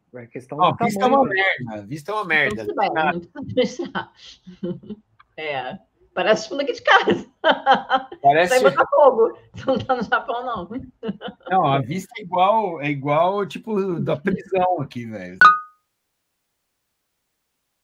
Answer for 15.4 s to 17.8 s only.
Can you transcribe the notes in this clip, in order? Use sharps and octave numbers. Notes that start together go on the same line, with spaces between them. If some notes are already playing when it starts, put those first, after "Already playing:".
D#6 F#6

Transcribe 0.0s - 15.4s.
A questão oh, vista é uma merda. Vista é uma merda. é. Parece fundo aqui de casa. Parece. Sai botar fogo. Você não tá no Japão, não. Não, a vista é igual, é igual, tipo, da prisão aqui, velho.